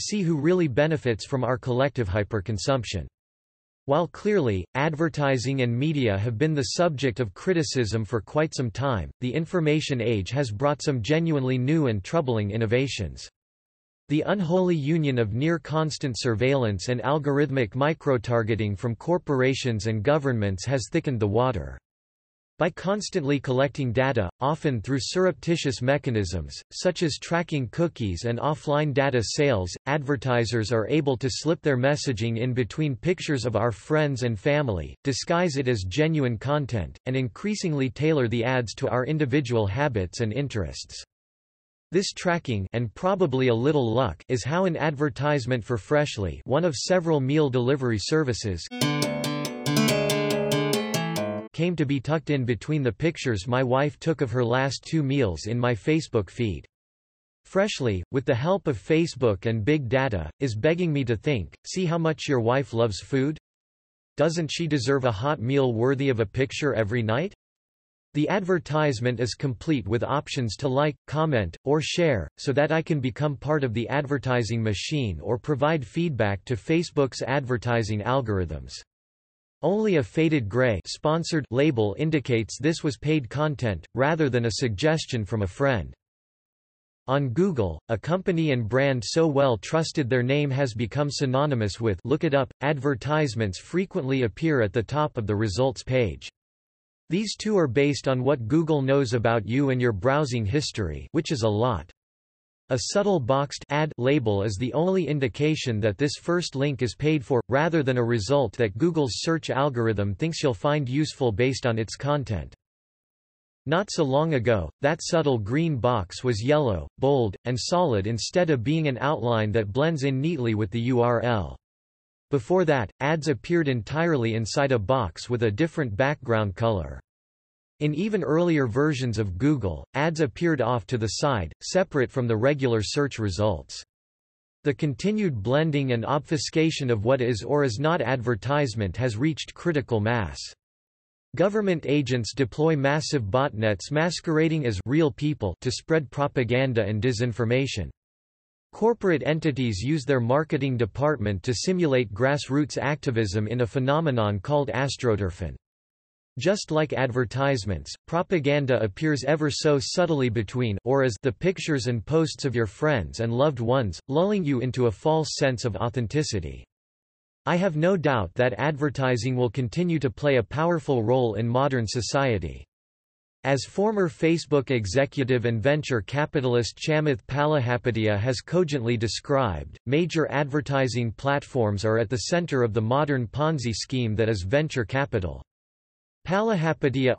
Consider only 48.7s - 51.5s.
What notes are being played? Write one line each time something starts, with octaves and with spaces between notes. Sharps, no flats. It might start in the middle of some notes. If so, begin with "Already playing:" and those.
Already playing: B3
D3
D2
D3
D2
D3
A3
D2 G#3
D3
D2
D3
G#2 A3
E3
G#2